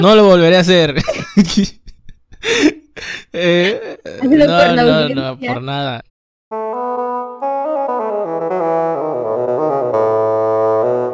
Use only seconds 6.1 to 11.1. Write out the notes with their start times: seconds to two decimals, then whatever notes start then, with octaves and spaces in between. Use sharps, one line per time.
6.52 A3
6.74 B3
6.97 B3
7.42 C#4
7.65 D#4
7.76 C#4
7.88 B3
8.00 A3
8.11 G#3
8.25 E3
8.41 E3
8.50 F#3
8.61 E3
8.96 C#3
9.01 D#3
9.14 B2
9.24 A2
9.37 B2
9.47 B2
9.58 D#3
9.70 C#3
9.82 B2
9.93 A2
10.83 B2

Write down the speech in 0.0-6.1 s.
No lo volveré a hacer. eh, no, no, no, por nada.